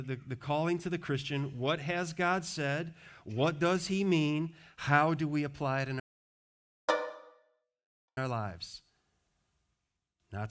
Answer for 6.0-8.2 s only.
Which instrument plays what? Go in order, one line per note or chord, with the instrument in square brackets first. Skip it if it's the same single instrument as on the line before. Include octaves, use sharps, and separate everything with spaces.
[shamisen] B4 D5 D#5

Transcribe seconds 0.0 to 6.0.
the, the, calling to the Christian. What has God said? What does He mean? How do we apply it in